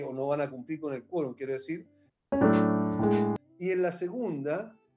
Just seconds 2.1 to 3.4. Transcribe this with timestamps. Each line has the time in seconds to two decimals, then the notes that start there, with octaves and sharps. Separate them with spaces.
2.32 C#4
2.41 A2 F#3 A3 D4
2.99 A2 G#3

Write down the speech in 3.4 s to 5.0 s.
y en la segunda